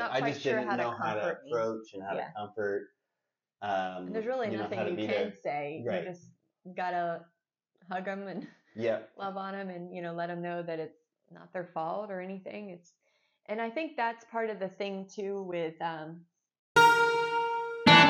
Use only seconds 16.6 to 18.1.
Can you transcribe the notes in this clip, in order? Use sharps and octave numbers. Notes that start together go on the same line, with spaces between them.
A#4
E3 D4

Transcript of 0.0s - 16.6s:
I just sure didn't how know how to me. approach and how Yeah. to comfort. Um, there's really you nothing you can say. Right. You just gotta hug them and Yeah, love on them and you know let them know that it's not their fault or anything it's and i think that's part of the thing too with um,